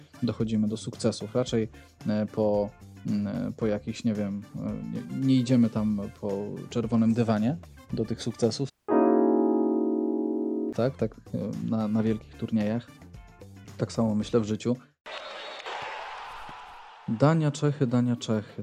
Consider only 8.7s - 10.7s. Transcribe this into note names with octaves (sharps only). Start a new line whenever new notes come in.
A#3 C#4 D#4 E4 F#4 G#4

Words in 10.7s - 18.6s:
tak? tak e, na, na wielkich turniejach. Tak samo myślę w życiu. Dania, Czechy, Dania, Czechy,